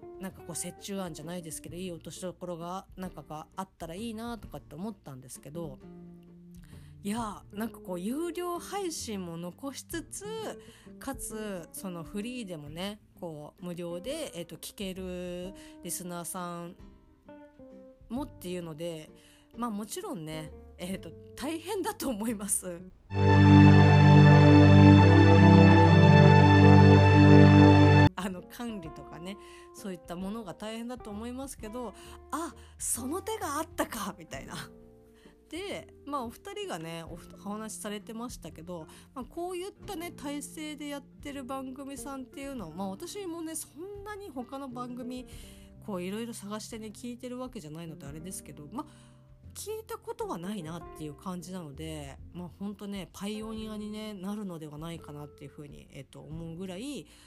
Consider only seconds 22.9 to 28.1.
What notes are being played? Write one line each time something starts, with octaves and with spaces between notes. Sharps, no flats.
G2 D3 A5
G2 D3
G2 E3
G2 D3